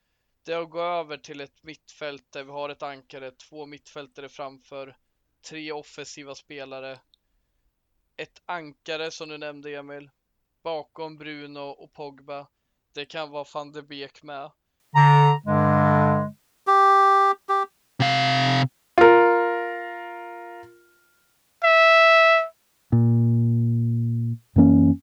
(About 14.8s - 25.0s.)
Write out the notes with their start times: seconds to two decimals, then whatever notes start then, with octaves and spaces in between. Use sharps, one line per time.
14.95 D3 A#5
15.46 G2 D3 G#3
16.67 G4
17.49 G4
18.00 C3 F5
18.98 F4 A#4
21.63 E5
22.92 A#2
24.56 F#2 E3 A#3 C#4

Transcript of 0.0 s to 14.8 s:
Det är att gå över till ett mittfält där vi har ett ankare, två mittfältare framför, tre offensiva spelare. Ett ankare som du nämnde Emil, bakom Bruno och Pogba. Det kan vara van de Beek med.